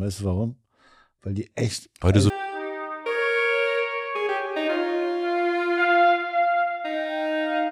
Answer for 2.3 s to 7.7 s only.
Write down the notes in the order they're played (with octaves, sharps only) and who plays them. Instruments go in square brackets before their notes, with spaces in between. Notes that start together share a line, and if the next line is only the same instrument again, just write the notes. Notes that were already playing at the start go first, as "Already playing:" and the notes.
Already playing: [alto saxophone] G4
[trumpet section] D#4
[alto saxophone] A#4 [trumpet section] C#5
[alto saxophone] G#4
G4
D#4
[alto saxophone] F4 [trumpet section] C#5
[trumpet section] F5
F5
F5
[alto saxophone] D#4 [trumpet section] G5
[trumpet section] F5